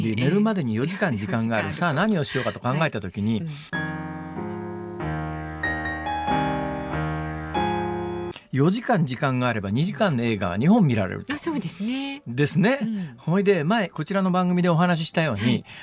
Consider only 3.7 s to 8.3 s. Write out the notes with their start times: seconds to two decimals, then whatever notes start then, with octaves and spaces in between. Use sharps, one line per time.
3.73 F2 D#3 G#6
4.36 G#2 F3
5.00 D#2 D#3
5.63 D#2 D#3 A#6
5.85 A#6
6.06 G#5
6.27 C2 C3 D#3 G#5
6.91 D#2 D#3
7.54 G#2 F3 G#5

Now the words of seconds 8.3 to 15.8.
4時間時間があれば2時間の映画は2本見られるあ、そうですね。ですね。うん、ほいで、前、こちらの番組でお話ししたように、はい、